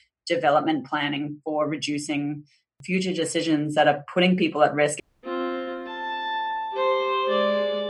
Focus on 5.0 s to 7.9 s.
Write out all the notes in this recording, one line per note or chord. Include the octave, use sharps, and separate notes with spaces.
C4 F4
A5
G4 C5
G#3 D5